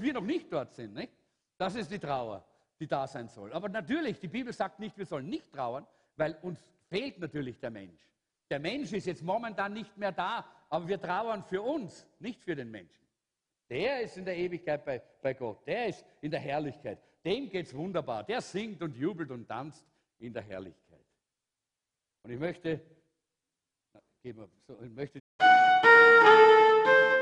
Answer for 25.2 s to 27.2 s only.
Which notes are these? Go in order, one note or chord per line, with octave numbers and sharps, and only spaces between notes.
F#5
A#4
A4
C5